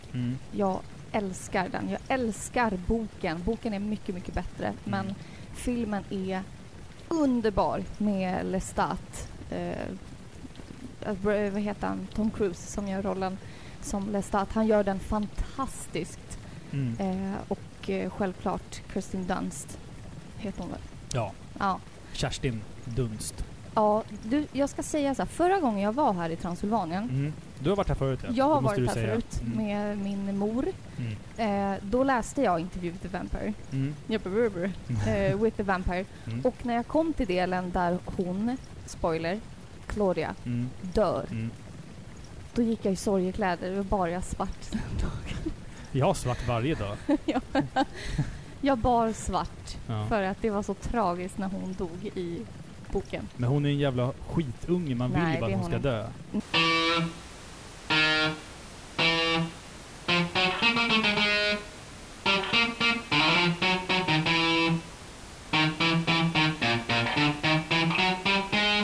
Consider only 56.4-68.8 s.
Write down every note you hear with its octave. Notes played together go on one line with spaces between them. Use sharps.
E3
D#3
E3
F3
F#3
A#3
A#3
A3
G#3
G#3
G3
A#3
A#3
D3
D#3
E3
F3
F#3
F#3
D#3
E3
D#3
E3
E3
D#3
A#2
A#2
D3
D#3
E3
F#3
G3
G#3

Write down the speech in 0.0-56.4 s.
Mm. Jag älskar den. Jag älskar boken. Boken är mycket, mycket bättre. Men filmen är underbar med Lestat. Eh, eh, vad heter han? Tom Cruise som gör rollen som Lestat. Han gör den fantastiskt. Mm. Eh, och eh, självklart Kirsten Dunst heter hon väl? Ja. Ja. Kerstin Dunst. Ja, du, jag ska säga så här. Förra gången jag var här i Transylvanien. Mm. Du har varit här förut ja. Jag har varit här säga. förut Mm. med min mor. Mm. Eh, då läste jag Interview with the Vampire. Mm. Brr, eh, with the Vampire. Mm. Och när jag kom till delen där hon, spoiler, Claudia, Mm. dör. Mm. Då gick jag i sorgekläder. Det var bara svart den dagen. Jag har svart varje dag. jag bar svart Ja. För att det var så tragiskt när hon dog i boken. Men hon är en jävla skitunge. Man vill Nej, ju bara att är hon ska hon dö.